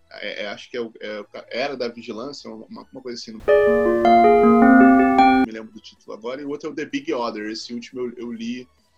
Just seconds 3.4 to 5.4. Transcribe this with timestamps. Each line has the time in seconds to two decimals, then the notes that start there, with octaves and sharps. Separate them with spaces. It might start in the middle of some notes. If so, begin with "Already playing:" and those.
3.48 G#4 D5
3.67 A#3
3.86 F4
4.04 A#3 F5
4.24 G#4
4.44 A#3
4.62 C4
4.80 G4
4.99 G4
5.19 C4 G5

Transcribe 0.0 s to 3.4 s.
é, é acho que é o, é Era da Vigilância, uma, uma, coisa assim, não